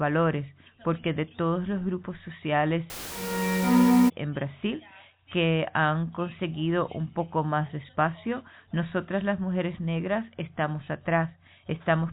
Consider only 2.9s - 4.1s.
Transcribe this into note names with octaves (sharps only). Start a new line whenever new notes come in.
F#3 A#4
B3